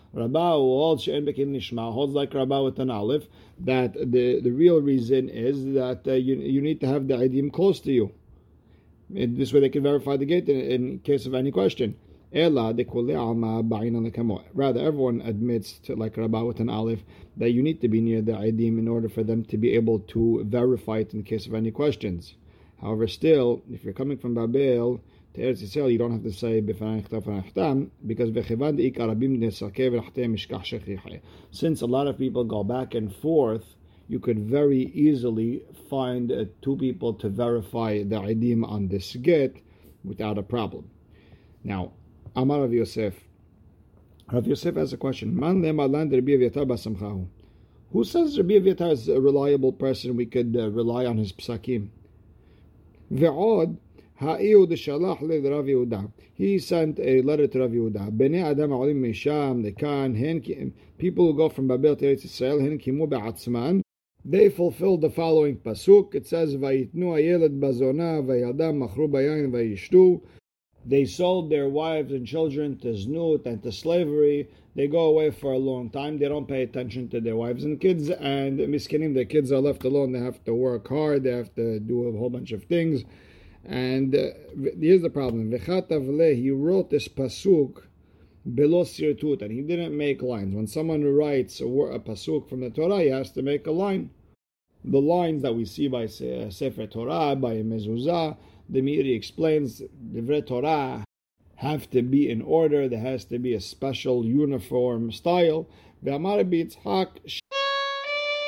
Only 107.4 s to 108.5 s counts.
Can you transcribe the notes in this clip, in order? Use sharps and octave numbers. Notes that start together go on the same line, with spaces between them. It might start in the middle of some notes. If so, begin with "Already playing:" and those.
C#5
D5